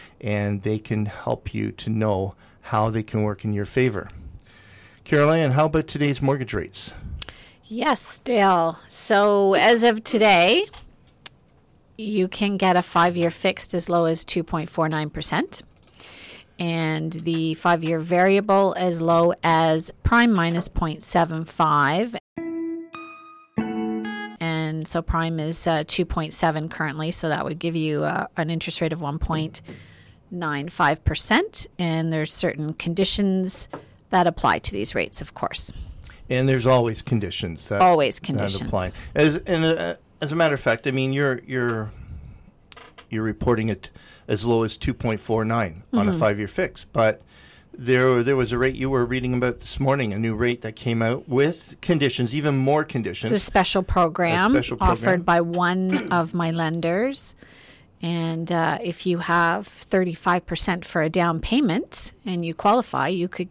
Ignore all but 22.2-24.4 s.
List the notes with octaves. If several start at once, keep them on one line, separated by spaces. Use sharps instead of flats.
E4
D#6
A3 E4 F#5 F#6
G#4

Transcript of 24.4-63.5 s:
And so prime is uh, 2.7 currently, so that would give you uh, an interest rate of 1.95%. And there's certain conditions that apply to these rates, of course. And there's always conditions that Always conditions. that apply. As and uh, as a matter of fact, I mean you're you're you're reporting it as low as 2.49 on a five-year fix, but there there was a rate you were reading about this morning, a new rate that came out with conditions, even more conditions. the special program special program. offered by one of my lenders. And uh, if you have 35% for a down payment and you qualify, you could